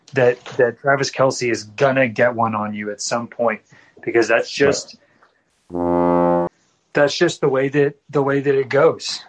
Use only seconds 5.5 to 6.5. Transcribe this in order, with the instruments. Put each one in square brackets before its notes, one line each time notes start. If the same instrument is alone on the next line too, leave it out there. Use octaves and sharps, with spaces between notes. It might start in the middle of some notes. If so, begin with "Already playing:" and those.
[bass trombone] F2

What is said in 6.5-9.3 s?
that's just the way that the way that it goes.